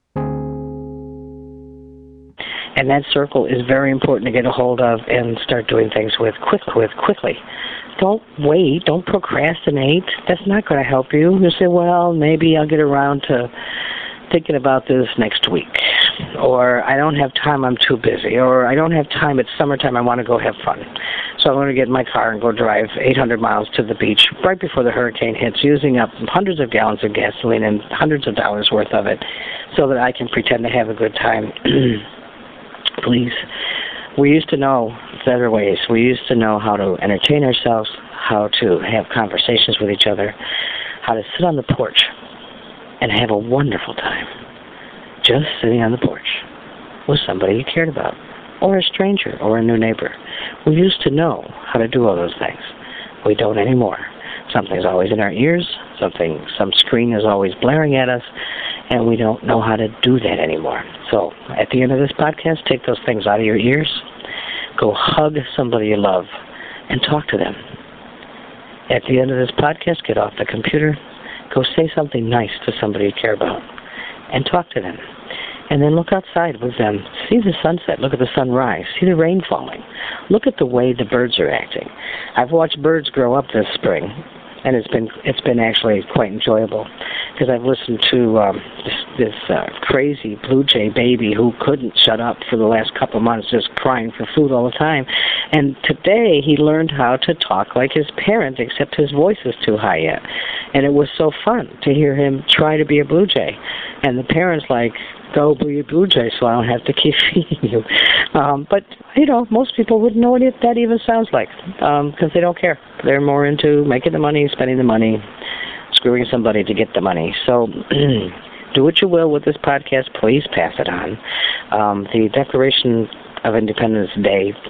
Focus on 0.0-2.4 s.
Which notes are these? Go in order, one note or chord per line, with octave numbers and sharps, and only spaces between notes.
D2 C4 G#4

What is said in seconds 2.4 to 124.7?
And that circle is very important to get a hold of and start doing things with quick with quickly. Don't wait, don't procrastinate. That's not going to help you. You say, well, maybe I'll get around to thinking about this next week. Or I don't have time, I'm too busy. Or I don't have time, it's summertime, I want to go have fun. So I'm going to get in my car and go drive 800 miles to the beach right before the hurricane hits, using up hundreds of gallons of gasoline and hundreds of dollars worth of it so that I can pretend to have a good time. Please. We used to know better ways. We used to know how to entertain ourselves, how to have conversations with each other, how to sit on the porch and have a wonderful time just sitting on the porch with somebody you cared about, or a stranger, or a new neighbor. We used to know how to do all those things. We don't anymore. Something's always in our ears, something, some screen is always blaring at us, and we don't know how to do that anymore. So at the end of this podcast, take those things out of your ears, go hug somebody you love, and talk to them. At the end of this podcast, get off the computer, go say something nice to somebody you care about, and talk to them. And then look outside with them. See the sunset. Look at the sunrise. See the rain falling. Look at the way the birds are acting. I've watched birds grow up this spring, and it's been it's been actually quite enjoyable because I've listened to um, this this uh, crazy blue jay baby who couldn't shut up for the last couple of months, just crying for food all the time. And today he learned how to talk like his parent, except his voice is too high yet. And it was so fun to hear him try to be a blue jay, and the parents like go be a blue jay so I don't have to keep feeding you. Um, but, you know, most people wouldn't know what that even sounds like because um, they don't care. They're more into making the money, spending the money, screwing somebody to get the money. So do what you will with this podcast. Please pass it on. Um, the Declaration of Independence Day